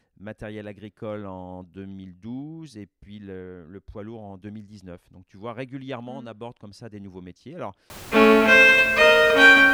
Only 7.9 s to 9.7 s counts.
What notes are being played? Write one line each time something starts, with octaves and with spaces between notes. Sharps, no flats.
A3 C#4
C5
A#4 D#5
C#4 G5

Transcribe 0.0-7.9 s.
matériel agricole en 2012 et puis le, poids lourd en 2019. Donc tu vois, régulièrement, on mmh. aborde comme ça des nouveaux métiers. Alors,